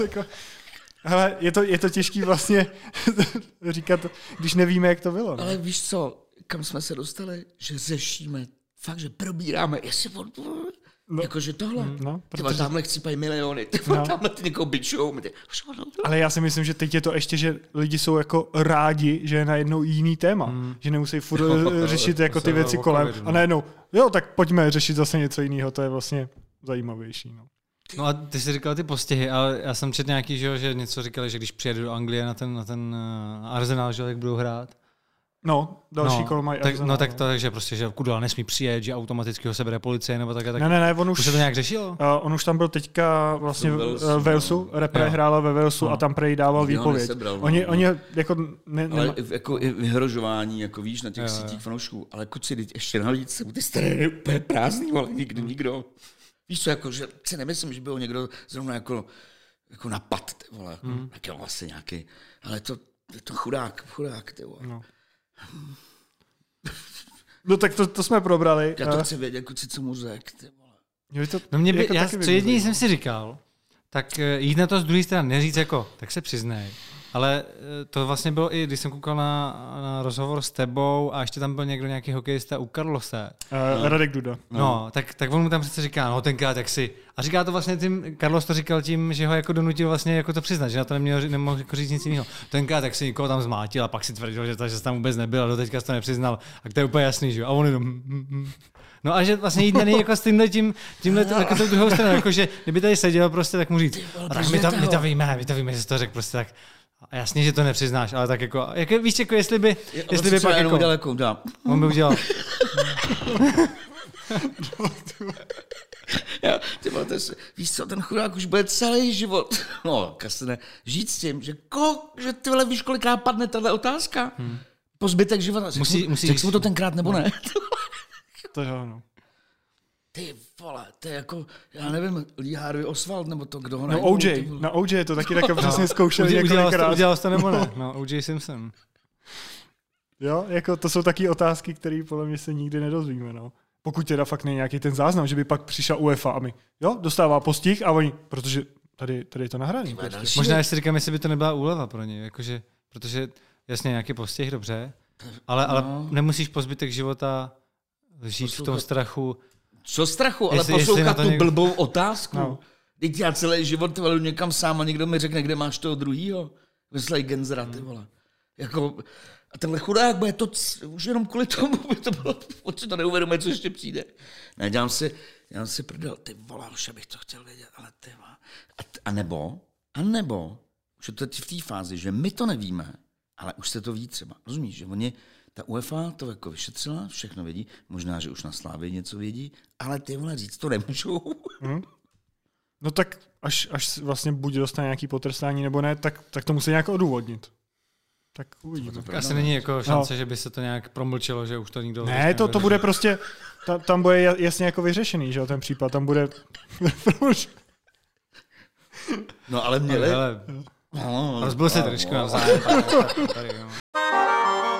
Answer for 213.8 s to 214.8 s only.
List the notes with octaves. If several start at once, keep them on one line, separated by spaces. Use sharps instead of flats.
D#4 C5 D#5 D#6
A#3 C#4 G4
A#4 D5
G3 C6
A#3 C#6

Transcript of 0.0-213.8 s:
Jako, hele, je to, je to těžký vlastně říkat, když nevíme, jak to bylo. Ne? Ale víš co, kam jsme se dostali? Že řešíme, fakt, že probíráme, jestli on No, Jakože tohle. Mm, no, protože... Tyba, tamhle chcípají miliony, tyba, no. tamhle ty někoho bičou. Ale já si myslím, že teď je to ještě, že lidi jsou jako rádi, že je najednou jiný téma. Mm. Že nemusí furt jo, řešit jako ty věci kolem. A najednou, jo, tak pojďme řešit zase něco jiného. To je vlastně zajímavější. No. No a ty jsi říkal ty postihy, ale já jsem četl nějaký, že, jo, že něco říkali, že když přijedu do Anglie na ten, na ten uh, Arsenal, že jak budou hrát. No, další no, kolo mají tak, No tak to, že prostě, že Kudla nesmí přijet, že automaticky ho sebere policie nebo tak. tak Ne, ne, ne, on už, už se to nějak řešilo? Uh, on už tam byl teďka vlastně v Walesu, Walesu, Walesu no. repre hrála ve Walesu No. a tam prej dával výpověď. nesebral, no. Oni, oni jako ne, Ale ne, i- jako i vyhrožování, jako víš, na těch Jo, sítích fanoušků. Ale kuci, teď ještě navíc jsou ty staré úplně prázdný, ale nikdy nikdo. Víš co, jako, že si nemyslím, že by ho někdo zrovna jako, jako napad, ty vole. Hmm. Tak jo, vlastně nějaký. Ale to, je to chudák, chudák, ty vole. no. no tak to, to jsme probrali. Já to Eh, chci vědět, kuci, co mu řek, ty vole. mě by to, No mě by, jako já, co jediný jsem si říkal, tak eh, jít na to z druhé strany, neříct jako, tak se přiznej. Ale eh, to vlastně bylo i, když jsem koukal na, na rozhovor s tebou a ještě tam byl někdo nějaký hokejista u Karlose. Uh, Radek Duda. No, no tak, tak on mu tam přece říká, no tenkrát jak si. A říká to vlastně tím, Carlos to říkal tím, že ho jako donutil vlastně jako to přiznat, že na to neměl, nemohl jako říct nic jiného. Tenkrát tak si někoho tam zmátil a pak si tvrdil, že, to, že tam vůbec nebyl a do teďka to nepřiznal. A to je úplně jasný, že jo. A on jenom, hm, hm, hm. No a že vlastně jít něj jako s tímhle tím, tímhle to, jako tou druhou stranou, jako že kdyby tady seděl prostě, tak mu říct, a tak my to, my to víme, my to víme, že to řekl prostě tak. A jasně, že to nepřiznáš, ale tak jako, jak, víš, jako jestli by, jestli by pak jako, udělal jako, dá. on by udělal, Já, ty vole, to je, víš co, ten chudák už bude celý život. No, kasne, žít s tím, že, ko, že ty vole, víš, kolikrát padne tahle otázka? Hmm. Po zbytek života. Musí- mu, musí- řekl jsi mu to tenkrát nebo ne? To jo, no. Ty vole, to je jako, já nevím, Lee Harvey Oswald, nebo to, kdo ho No OJ, na OJ to taky jako přesně zkoušeli udělal, jsi to, několikrát. udělal jsi to nebo ne? No, O.J. Simpson. Jo, jako to jsou taky otázky, které podle mě se nikdy nedozvíme, no. Pokud teda fakt není nějaký ten záznam, že by pak přišla UEFA a my, jo, dostává postih a oni, protože tady, tady je to nahraný. vole, prostě. Možná si říkám, jestli by to nebyla úleva pro ně, jakože, protože jasně nějaký postih, dobře, ale, ale No. nemusíš po zbytek života žít v tom strachu. Co strachu, ale Jestli- jestli poslouchat to tu někdo- blbou otázku. No. Teď já celý život jdu někam sám a někdo mi řekne, kde máš toho druhýho. Vyslej Genzera, ty vole. Jako, a tenhle chudák bude to c- už jenom kvůli tomu, by to bylo, on si to neuvědomuje, co ještě přijde. Ne, dělám si, dělám si prdel, ty vole, už bych to chtěl vědět, ale ty vole. A, t- a nebo, a nebo, už je to teď v té fázi, že my to nevíme, ale už se to ví třeba. Rozumíš, že oni, ta UEFA to jako vyšetřila, všechno vědí, možná, že už na Slávě něco vědí, ale ty vole říct to nemůžou. No tak až, až vlastně buď dostane nějaký potrestání nebo ne, tak, tak to musí nějak odůvodnit. Tak uvidíme. Asi není jako šance, že by se to nějak promlčelo, že už to nikdo... Ne, to, to bude prostě, ta, tam bude ja- jasně jako vyřešený, že jo, ten případ, tam bude, No ale měli... Ale No, rozbil se trošku tady, jo.